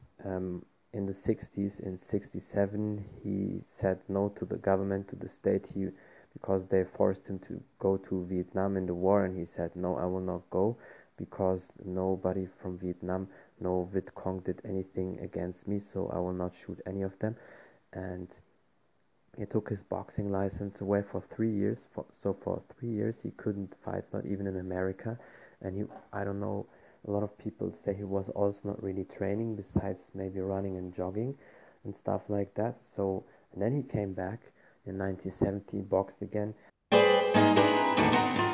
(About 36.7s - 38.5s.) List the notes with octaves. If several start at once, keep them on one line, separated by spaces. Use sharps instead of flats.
G#4 B4 C5 D5 G5
G#3 A#3 D#4 G#4 D#5
C4 D4 E4 G#4 B4 A#5
D#2 A2 D3 A3 D4 F#4
B3 C4 F#5 A5 A#5
B3 F4